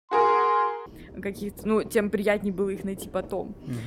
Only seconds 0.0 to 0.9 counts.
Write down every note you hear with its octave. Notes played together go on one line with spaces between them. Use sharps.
F#4 G#4 A#4 C6